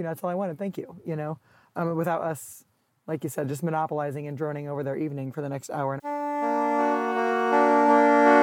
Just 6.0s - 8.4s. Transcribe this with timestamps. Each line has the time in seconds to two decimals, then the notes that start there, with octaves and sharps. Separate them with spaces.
6.04 D4
6.42 A#3
6.78 F#4
7.15 A#3
7.52 D4
7.88 A#3
8.26 F#4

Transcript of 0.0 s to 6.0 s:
You know that's all i wanted. Thank you you know um, without us like you said just monopolizing and droning over their evening for the next hour and